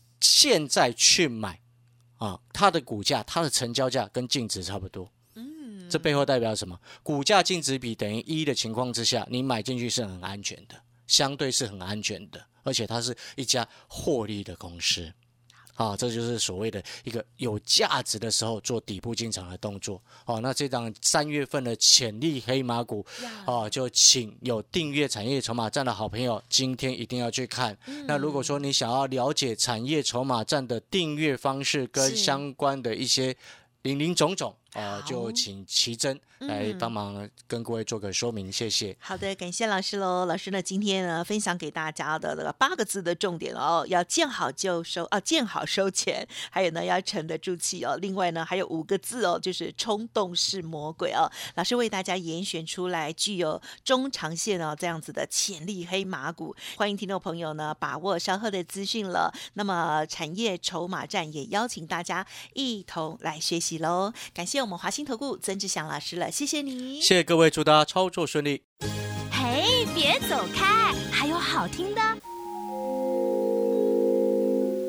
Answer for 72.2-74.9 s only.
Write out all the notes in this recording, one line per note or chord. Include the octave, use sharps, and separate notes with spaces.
F4 A#5
G#5
G#3
F#5
G#3
C5
C4 C5
F4 C5
A#4
G#3 G#4
G#3 A#4
A#4
C4
G#4
F4 A#4
G#3 C5
G#3
C4
F#4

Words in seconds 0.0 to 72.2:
现在去买啊，它的股价、它的成交价跟净值差不多。嗯。这背后代表什么？股价净值比等于一的情况之下，你买进去是很安全的，相对是很安全的。而且它是一家获利的公司，啊，这就是所谓的一个有价值的时候做底部进场的动作。哦，那这档三月份的潜力黑马股，哦，就请有订阅产业筹码站的好朋友，今天一定要去看。那如果说你想要了解产业筹码站的订阅方式跟相关的一些零零总总。啊，就请奇珍来帮忙跟各位做个说明，谢谢。好的，感谢老师喽。老师呢，今天呢分享给大家的这个八个字的重点哦，要见好就收啊，见好收钱，还有呢要沉得住气哦。另外呢还有五个字哦，就是冲动是魔鬼哦。老师为大家严选出来具有中长线哦这样子的潜力黑马股，欢迎听众朋友呢把握稍后的资讯了。那么产业筹码站也邀请大家一同来学习喽，感谢。我们华兴投顾曾志祥老师了，谢谢你，谢谢各位，祝大家操作顺利。嘿，别走开，还有好听的